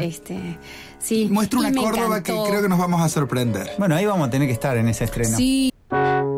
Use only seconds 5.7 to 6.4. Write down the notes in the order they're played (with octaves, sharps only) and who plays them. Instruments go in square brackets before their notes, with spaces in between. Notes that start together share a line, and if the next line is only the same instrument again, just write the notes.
[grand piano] C#3 [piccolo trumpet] F#4